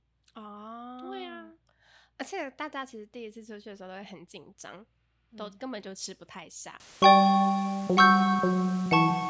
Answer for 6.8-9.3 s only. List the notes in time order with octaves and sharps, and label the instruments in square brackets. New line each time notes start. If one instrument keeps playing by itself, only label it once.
[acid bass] G3 [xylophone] D5 G5 C#6
[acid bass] F#3
[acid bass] G3 [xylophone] F#5 C#6 E6 G6
[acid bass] F#3
[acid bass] E3 [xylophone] F#5 A5 C#6